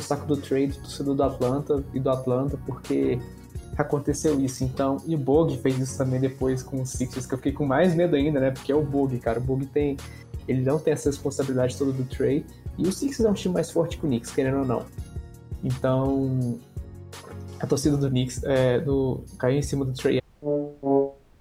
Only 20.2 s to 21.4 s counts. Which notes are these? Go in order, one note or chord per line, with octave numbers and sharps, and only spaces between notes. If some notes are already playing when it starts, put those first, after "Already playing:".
D3
C#3